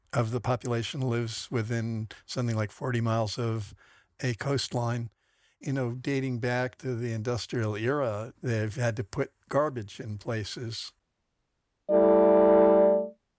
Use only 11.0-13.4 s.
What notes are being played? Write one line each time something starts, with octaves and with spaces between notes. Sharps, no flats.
G3 A3 E4 A4 D5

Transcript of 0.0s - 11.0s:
of the population lives within something like 40 miles of a coastline. you know, dating back to the industrial era, they've had to put garbage in places.